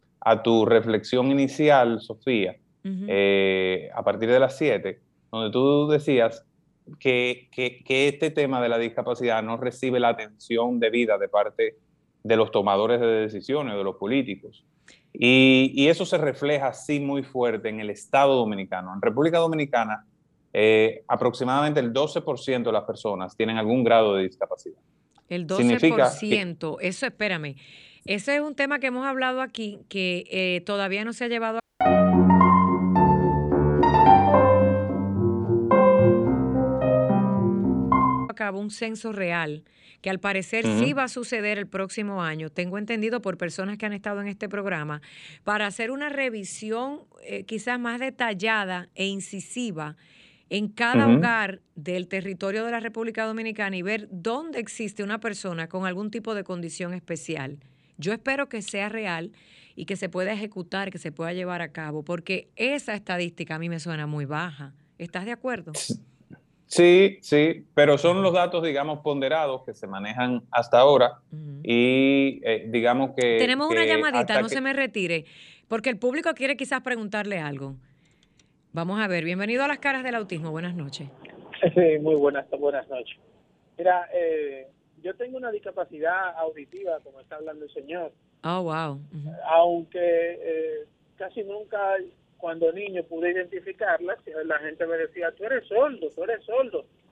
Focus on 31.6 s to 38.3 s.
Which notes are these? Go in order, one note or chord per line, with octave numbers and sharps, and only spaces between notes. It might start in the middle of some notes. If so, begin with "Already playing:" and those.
F#5
F#2 D#5
F#2
A#5
F#2 C6
F#2
D2 A5
D2
D2
D2 A#5
A5
G2 G5
D5
G2 C5
G2
G2
A#2
A#2
G3 C5
A#2
C2
C4
C3 D#5
G3
A#2
C2
C2 C6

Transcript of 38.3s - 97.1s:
a cabo un censo real que al parecer sí va a suceder el próximo año, tengo entendido por personas que han estado en este programa, para hacer una revisión eh, quizás más detallada e incisiva en cada hogar del territorio de la República Dominicana y ver dónde existe una persona con algún tipo de condición especial. Yo espero que sea real y que se pueda ejecutar, que se pueda llevar a cabo, porque esa estadística a mí me suena muy baja. ¿Estás de acuerdo? Sí, sí, pero son los datos, digamos, ponderados que se manejan hasta ahora y eh, digamos que... Tenemos una llamadita, no se me retire, porque el público quiere quizás preguntarle algo. Vamos a ver, bienvenido a las caras del autismo, buenas noches. Sí, muy buenas, buenas noches. Mira, eh, yo tengo una discapacidad auditiva, como está hablando el señor. Oh, wow. Aunque eh, casi nunca cuando niño pude identificarla, la gente me decía, tú eres sordo, tú eres sordo.